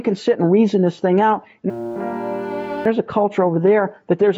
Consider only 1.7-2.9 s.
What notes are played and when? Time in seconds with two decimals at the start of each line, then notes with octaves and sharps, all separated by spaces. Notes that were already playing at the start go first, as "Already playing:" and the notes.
Already playing: A#2
1.96 G3 A#3 D4